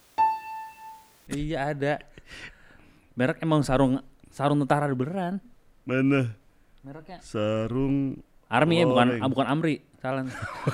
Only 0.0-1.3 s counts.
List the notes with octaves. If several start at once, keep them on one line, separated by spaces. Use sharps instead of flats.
A5